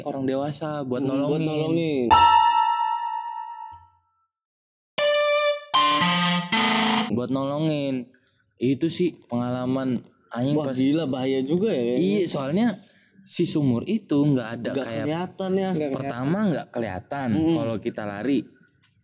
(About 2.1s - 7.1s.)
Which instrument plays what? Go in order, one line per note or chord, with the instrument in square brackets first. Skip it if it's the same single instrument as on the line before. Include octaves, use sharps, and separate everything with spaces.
[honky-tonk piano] A5 A#5 E6
[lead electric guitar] D5
D4 C6
F3
A3 B3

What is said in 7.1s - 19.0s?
buat nolongin itu sih pengalaman aing Wah pas gila bahaya juga ya. iya soalnya si sumur itu nggak ada Gak kayak kelihatan ya. pertama nggak kelihatan kalau kita lari